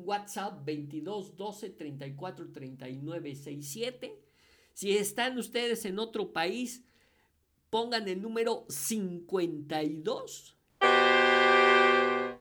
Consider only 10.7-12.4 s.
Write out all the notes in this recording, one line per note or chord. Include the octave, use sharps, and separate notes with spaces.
B2 G4 C5